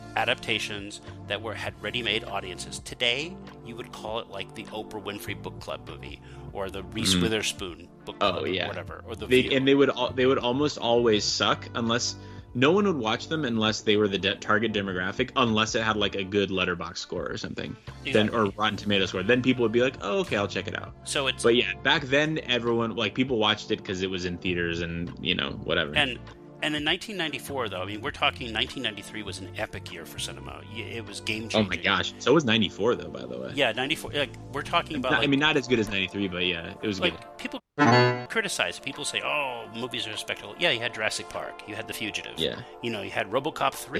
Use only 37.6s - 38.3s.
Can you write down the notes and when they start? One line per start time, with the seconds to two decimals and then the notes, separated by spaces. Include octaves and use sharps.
37.79 D3
37.85 A#2
37.90 B2